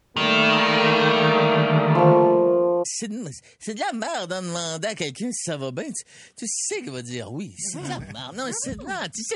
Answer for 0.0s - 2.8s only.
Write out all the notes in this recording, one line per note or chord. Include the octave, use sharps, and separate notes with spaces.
D#3 G3 A3 A#3
F3 C#6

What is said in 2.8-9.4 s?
c'est de, c'est de la merde en demandant à quelqu'un si ça va bien. Tu, tu sais qu'il va dire oui. C'est de la merde. Non, c'est, non, tu sais,